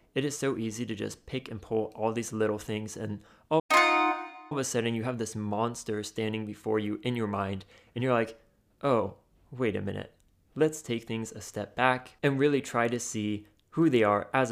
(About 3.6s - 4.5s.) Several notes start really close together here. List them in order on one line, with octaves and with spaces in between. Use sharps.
D#4 F4 F#5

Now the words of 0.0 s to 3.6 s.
it is so easy to just pick and pull all these little things, and all